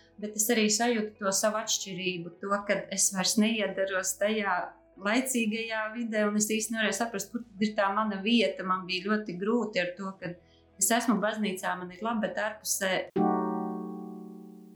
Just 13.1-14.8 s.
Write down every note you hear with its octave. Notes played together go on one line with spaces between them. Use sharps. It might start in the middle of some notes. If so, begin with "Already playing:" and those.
F#3 A3 D#4 F#4 G4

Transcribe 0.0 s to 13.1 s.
bet es arī sajūtu to savu atšķirību, to, ka es vairs neiedaros tajā laicīgajā vidē, un es īsti nevarēju saprast, kur ir tā mana vieta. Man bija ļoti grūti ar to, ka es esmu baznīcā, man ir labi, bet ārpusē